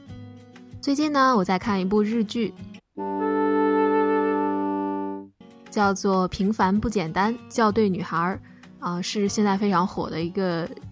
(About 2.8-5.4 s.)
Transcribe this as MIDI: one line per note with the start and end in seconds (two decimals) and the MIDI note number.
2.98 5.23 43
2.98 5.24 62
3.20 4.74 69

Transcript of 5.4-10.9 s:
叫做《平凡不简单》，校对女孩儿，啊，是现在非常火的一个